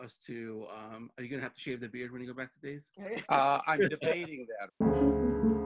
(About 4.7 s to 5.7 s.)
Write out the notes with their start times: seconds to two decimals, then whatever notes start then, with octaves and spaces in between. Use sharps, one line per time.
4.81 D2 C#3 F3 A3
5.01 C#4
5.23 B3
5.43 A3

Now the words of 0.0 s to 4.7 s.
us too. Um, are you gonna have to shave the beard when you go back to days? Uh, I'm debating that